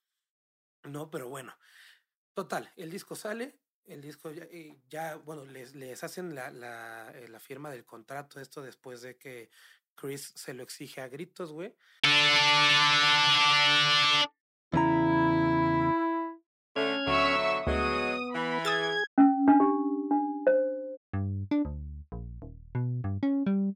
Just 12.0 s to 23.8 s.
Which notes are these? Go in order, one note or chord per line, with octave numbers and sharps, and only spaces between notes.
D4 A4
E2 C#3 E4 A#5
D3 A3 C#4 F6 G#6
D2 B2 D3 F#3 E5 C#6 E6
D2 F#3 G#3 B3 D#6
E3 B5
G#4 D#6 E6 G#6 A6
C#4
D4
G4
D4
C5
G2
D4
D2
A#1
D#1
B2
G2
C#4
G3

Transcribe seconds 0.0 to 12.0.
No, pero bueno. Total, el disco sale, el disco ya, eh, ya bueno, les, hacen la, la, eh, la, firma del contrato, esto después de que Chris se lo exige a gritos, güey.